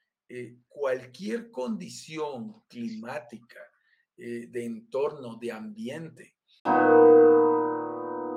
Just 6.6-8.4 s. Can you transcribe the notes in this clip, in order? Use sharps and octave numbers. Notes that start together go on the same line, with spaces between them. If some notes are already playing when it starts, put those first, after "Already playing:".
A#2 D#3 B3 D#4